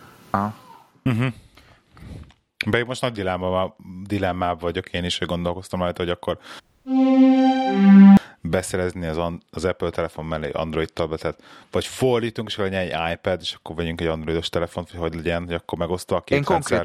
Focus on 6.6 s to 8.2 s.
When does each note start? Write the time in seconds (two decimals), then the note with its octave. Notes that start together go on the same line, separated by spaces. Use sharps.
6.85 C4
7.25 G5
7.64 G3